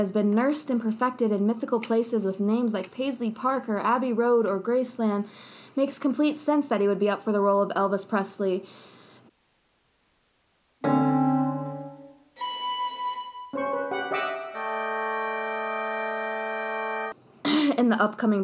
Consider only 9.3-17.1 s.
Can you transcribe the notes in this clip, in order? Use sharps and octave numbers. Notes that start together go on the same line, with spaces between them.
D3 C4 C#4
B5
C#4 C5 C#6
B4
G4 F#5
G4 D#5 E5 F#5 D6 E6
A3 D5 D#5 G5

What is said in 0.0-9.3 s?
has been nursed and perfected in mythical places with names like Paisley Park or Abbey Road or Graceland. Makes complete sense that he would be up for the role of Elvis Presley